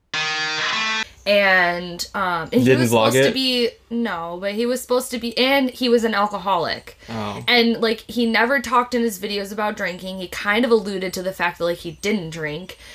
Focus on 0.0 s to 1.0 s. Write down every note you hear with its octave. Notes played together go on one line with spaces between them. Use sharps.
D#3
A3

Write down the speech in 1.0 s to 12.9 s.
And um and he was supposed it? to be no, but he was supposed to be and he was an alcoholic. Oh. And like he never talked in his videos about drinking. He kind of alluded to the fact that like he didn't drink,